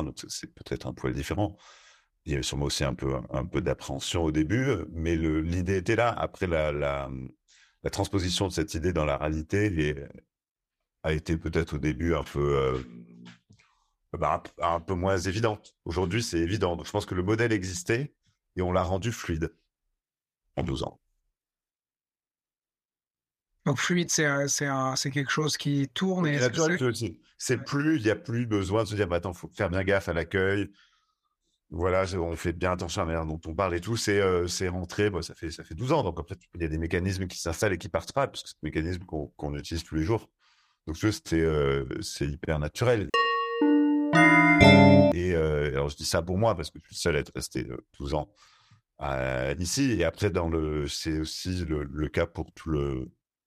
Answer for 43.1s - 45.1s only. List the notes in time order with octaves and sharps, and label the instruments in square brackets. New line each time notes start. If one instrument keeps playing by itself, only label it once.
[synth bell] A#4 [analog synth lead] C#6
[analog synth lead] D4
[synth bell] E3 D#4 F#6 [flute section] F4 F5
[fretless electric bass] G2 C#3 [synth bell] D5 E5 A5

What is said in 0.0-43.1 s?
Donc, c'est peut-être un poil différent il y avait sûrement aussi un peu un peu d'appréhension au début, mais l'idée était là. Après la, la, la transposition de cette idée dans la réalité et, a été peut-être au début un peu euh, bah, un, peu moins évidente. Aujourd'hui, c'est évident. Donc, je pense que le modèle existait et on l'a rendu fluide en 12 ans. Donc fluide, c'est c'est c'est quelque chose qui tourne et c'est plus il y a plus besoin de se dire bah attends faut faire bien gaffe à l'accueil voilà, on fait bien attention à la manière dont on parle et tout. C'est euh, c'est rentré, bah, ça fait ça fait 12 ans. Donc après, il y a des mécanismes qui s'installent et qui partent pas, parce que c'est des mécanismes qu'on utilise tous les jours. Donc c'est euh, c'est hyper naturel.